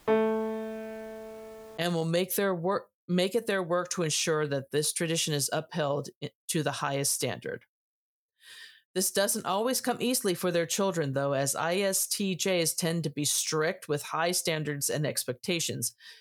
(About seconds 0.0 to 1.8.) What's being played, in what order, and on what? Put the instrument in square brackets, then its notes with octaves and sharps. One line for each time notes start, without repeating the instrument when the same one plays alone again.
[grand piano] A3